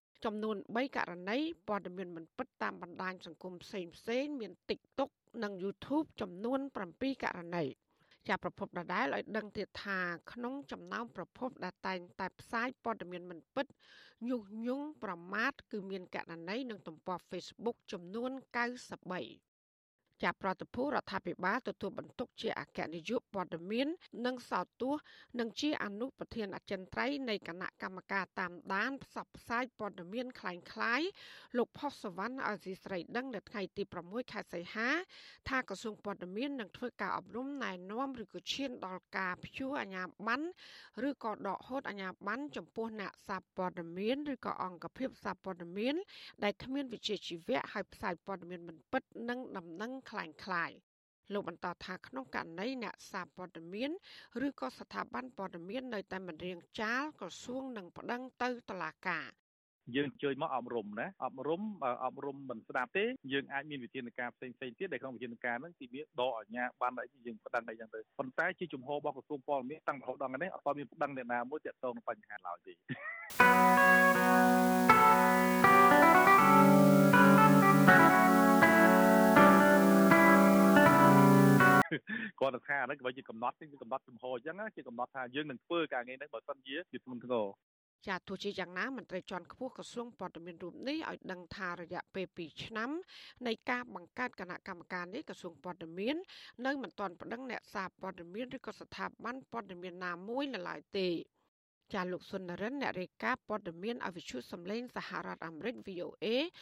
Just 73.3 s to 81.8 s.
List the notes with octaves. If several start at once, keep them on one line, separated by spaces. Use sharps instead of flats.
F#3 B3 B4
C#5
F#3 B3
F#3 B3 A4
F#3 B3 G4
D4
E4
F#4
G4
D3 G3 C#4 A4
D3 G3 C#4 B4
A4
G4
F#3 A3 C#4 F#4
E4
F#4
F#3 A3 C#4 E4
E3 G3 C#4 D4
D4
E3 G3 C#4 E4
D4
C#3 G3 B3 E4
C#3 G3 B3 F#4